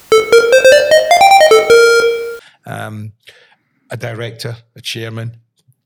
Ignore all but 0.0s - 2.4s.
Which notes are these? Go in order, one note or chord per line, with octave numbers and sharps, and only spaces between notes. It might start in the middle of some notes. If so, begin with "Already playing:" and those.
A4
A#4
C5
C5
D5
D#5
F5
G5
G5
D#5
A4
A#4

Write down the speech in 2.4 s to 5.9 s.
Um, a director, a chairman,